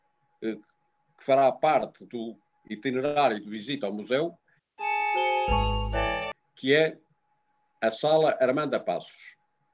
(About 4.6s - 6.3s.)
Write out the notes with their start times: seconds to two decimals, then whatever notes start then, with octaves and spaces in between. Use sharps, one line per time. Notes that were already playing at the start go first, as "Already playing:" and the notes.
4.80 G#4 A5 C#7
5.14 F#4 C5 G7
5.48 G#1 G#3 B4 A5 C#6 F7
5.93 E3 A4 C#5 D5 G5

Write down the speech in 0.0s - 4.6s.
eh, que fará parte do itinerário de visita ao museu,